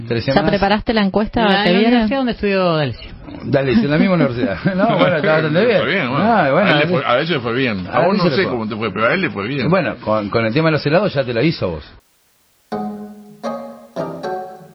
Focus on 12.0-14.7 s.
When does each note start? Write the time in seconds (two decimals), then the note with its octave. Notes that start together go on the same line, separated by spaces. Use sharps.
12.72 G#2 G#3 F#5
13.44 A#3 C5 C#5 D#5 G#5
13.97 C3 E3 D4 D#4 A#4
14.23 F#4 A4 C#5 G5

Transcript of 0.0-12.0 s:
Tres ¿Ya semanas. preparaste la encuesta En la, viene? universidad donde estudió Delcio. Dale, en la misma universidad. No, bueno, está bastante bien. Fue bien, bueno. Ah, bueno, a, él le fue, a él le fue bien. A A vos no sé fue. cómo te fue, pero a él le fue bien. Bueno, con, con el tema de los helados ya te lo hizo vos.